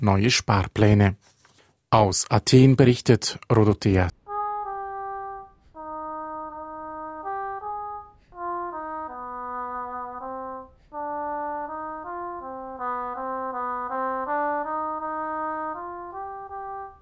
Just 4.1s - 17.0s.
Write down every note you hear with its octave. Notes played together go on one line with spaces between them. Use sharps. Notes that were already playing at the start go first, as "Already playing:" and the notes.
G#4
G4
D#4
D#4
G4
G#4
F4
D#4
B3
C4
D4
D#4
F4
C4
B3
C4
B3
C4
D4
D#4
D#4
F4
G4
G4